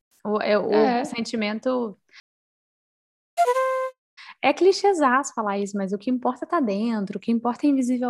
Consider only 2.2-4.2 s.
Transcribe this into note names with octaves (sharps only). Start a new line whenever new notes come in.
F5
B4
C5